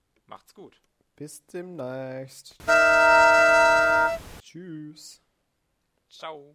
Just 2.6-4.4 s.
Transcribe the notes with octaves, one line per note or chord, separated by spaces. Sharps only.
D#4 A#4 E5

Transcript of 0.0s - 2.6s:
Macht's gut. Bis demnächst.